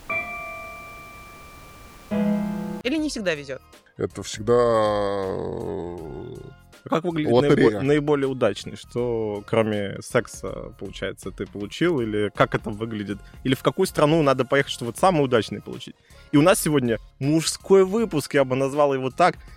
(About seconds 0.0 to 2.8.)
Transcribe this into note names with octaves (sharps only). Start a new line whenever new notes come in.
E5 F5 D6 D7
E3 F3 G#3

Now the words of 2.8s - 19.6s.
Или не всегда везет. Это всегда э, Как выглядит Лотерея. наибо- наиболее удачный? Что кроме секса, получается, ты получил? Или как это выглядит? Или в какую страну надо поехать, чтобы вот самый удачный получить? И у нас сегодня мужской выпуск, я бы назвал его так,